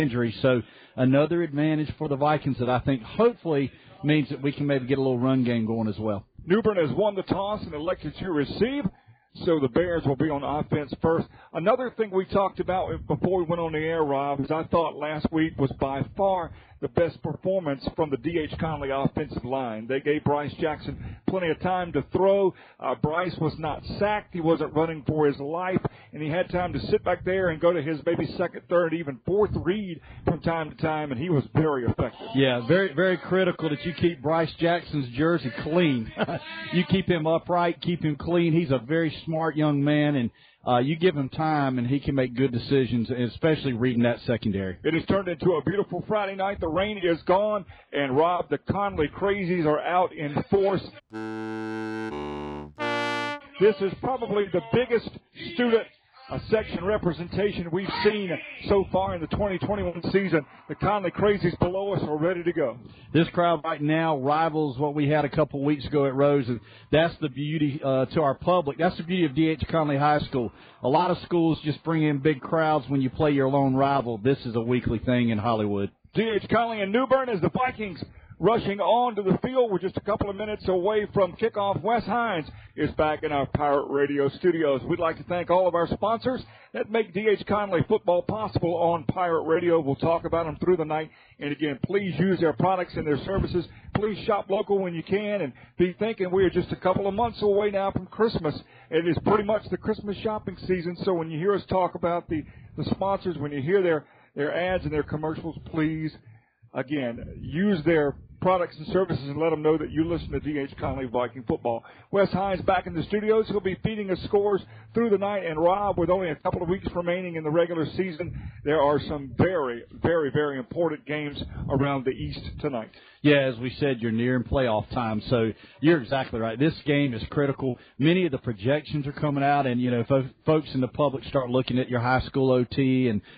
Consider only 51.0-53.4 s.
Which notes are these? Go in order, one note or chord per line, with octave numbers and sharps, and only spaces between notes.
A2
D2
A#2 D4